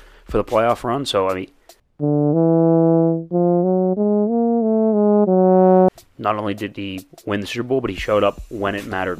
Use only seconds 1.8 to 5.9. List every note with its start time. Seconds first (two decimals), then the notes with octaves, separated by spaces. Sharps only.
2.01 D3
2.33 E3
3.31 F3
3.63 F#3
3.96 G#3
4.29 A#3
4.62 A3
4.94 G#3
5.27 F#3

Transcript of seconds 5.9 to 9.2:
not only did he win the Super Bowl, but he showed up when it mattered